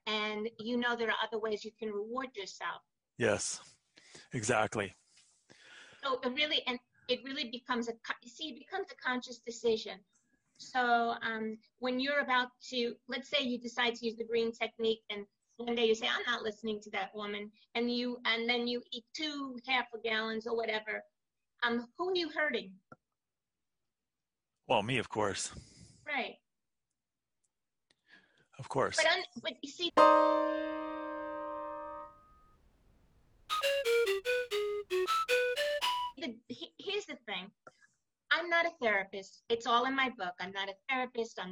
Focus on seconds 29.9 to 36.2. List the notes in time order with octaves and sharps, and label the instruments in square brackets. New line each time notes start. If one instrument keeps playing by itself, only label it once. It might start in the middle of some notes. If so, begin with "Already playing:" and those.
[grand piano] D#4 C5 D5 A#5 C6 D#6
[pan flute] D#6
C#5
A#4
G4
B4
G#4
F#4
E6
B4
D5
B5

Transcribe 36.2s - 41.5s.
the here's the thing. I'm not a therapist. It's all in my book. I'm not a therapist. I'm